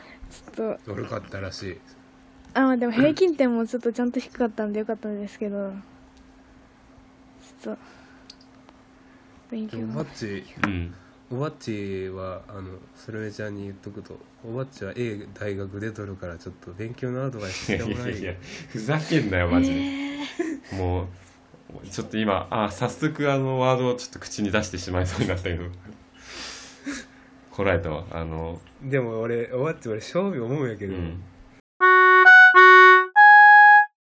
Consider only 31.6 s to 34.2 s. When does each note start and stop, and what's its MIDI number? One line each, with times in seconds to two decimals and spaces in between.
31.82 32.22 66
32.25 32.48 78
32.55 32.99 66
33.16 33.79 80